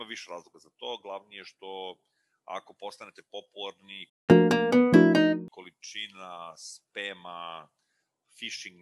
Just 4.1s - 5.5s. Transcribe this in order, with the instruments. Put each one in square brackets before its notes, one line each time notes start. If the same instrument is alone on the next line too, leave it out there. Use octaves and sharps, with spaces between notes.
[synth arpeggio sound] F3 A3 D4 F#4 A#4 [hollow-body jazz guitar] A#3
[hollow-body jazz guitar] A#3
B3
[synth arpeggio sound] F3 A3 D4 F#4 A#4 [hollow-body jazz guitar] E4
[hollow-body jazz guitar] D#4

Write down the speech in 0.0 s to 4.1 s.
više razloga za to, glavni je što ako postanete popularni,